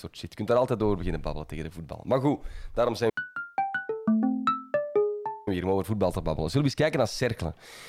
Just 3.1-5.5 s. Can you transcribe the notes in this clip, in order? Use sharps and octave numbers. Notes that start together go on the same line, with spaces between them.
F#6
F6
G5
F#6
A4
A3
C4
E6
D5
G#4
A5